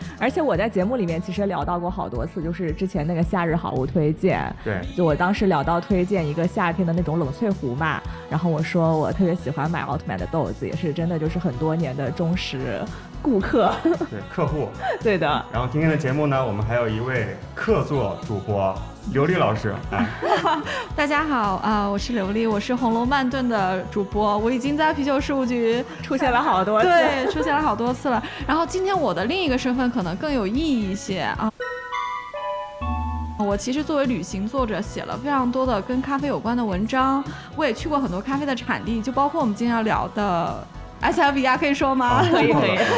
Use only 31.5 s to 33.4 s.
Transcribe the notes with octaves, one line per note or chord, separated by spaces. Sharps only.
B4 B5 E6 A#6
B5 C#6 D6 B6 C7
D5 G#5 B5
D#2 B3 A5 C#6